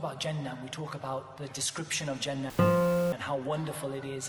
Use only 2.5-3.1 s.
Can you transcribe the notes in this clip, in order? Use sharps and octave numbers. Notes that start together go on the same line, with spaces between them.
F3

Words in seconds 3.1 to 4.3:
and how wonderful it is,